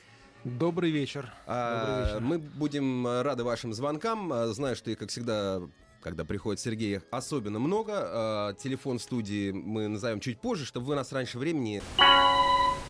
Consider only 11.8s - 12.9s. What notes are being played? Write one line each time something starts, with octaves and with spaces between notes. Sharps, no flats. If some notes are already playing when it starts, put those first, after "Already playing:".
C#4 F#4 B5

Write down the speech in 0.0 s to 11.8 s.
Добрый вечер. А, Добрый вечер. Мы будем рады вашим звонкам. Знаю, что и, как всегда, когда приходит Сергей, особенно много. А, Телефон студии мы назовем чуть позже, чтобы вы нас раньше времени...